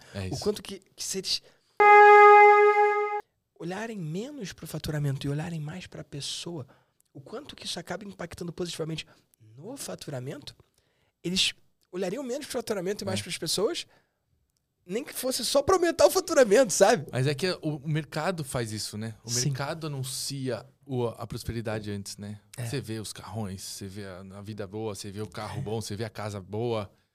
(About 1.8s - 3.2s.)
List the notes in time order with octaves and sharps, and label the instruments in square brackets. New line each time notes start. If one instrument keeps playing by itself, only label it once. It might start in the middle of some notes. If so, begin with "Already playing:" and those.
Already playing: [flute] G#4